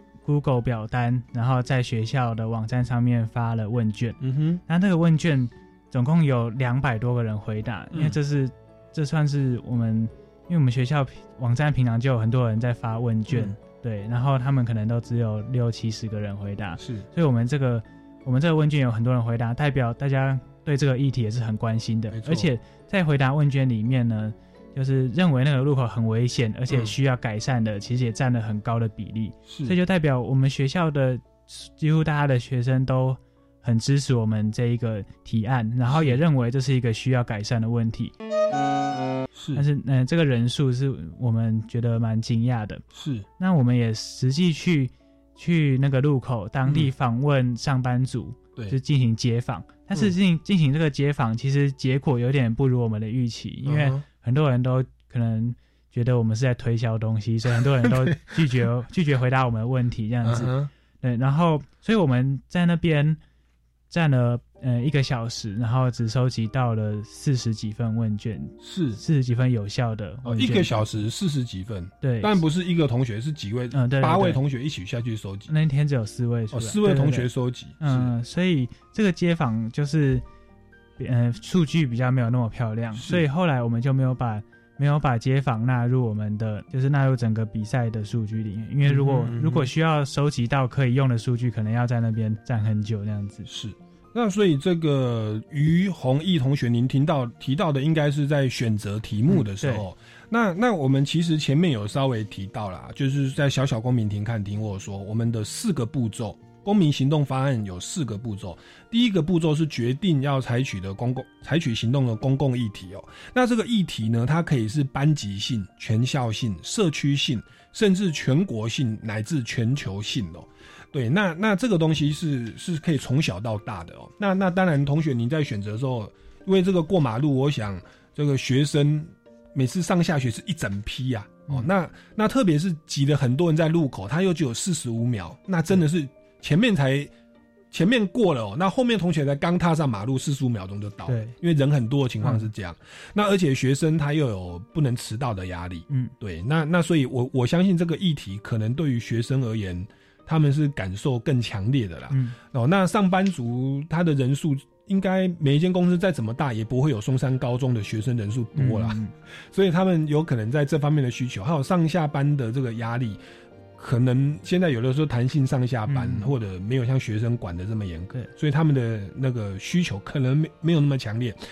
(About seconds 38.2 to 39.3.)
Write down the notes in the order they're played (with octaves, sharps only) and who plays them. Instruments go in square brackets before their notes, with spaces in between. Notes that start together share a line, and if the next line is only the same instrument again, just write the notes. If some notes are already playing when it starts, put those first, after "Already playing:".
Already playing: [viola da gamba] A3
[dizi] D#5
[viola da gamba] C#3 [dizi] F#5
[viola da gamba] C3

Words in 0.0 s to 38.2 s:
Google 表单，然后在学校的网站上面发了问卷。嗯哼，那那个问卷总共有两百多个人回答，因为这是这算是我们，因为我们学校网站平常就有很多人在发问卷，对，然后他们可能都只有六七十个人回答，是，所以我们这个我们这个问卷有很多人回答，代表大家对这个议题也是很关心的，而且在回答问卷里面呢，就是认为那个路口很危险，而且需要改善的，其实也占了很高的比例。所以就代表我们学校的几乎大家的学生都很支持我们这一个提案，然后也认为这是一个需要改善的问题。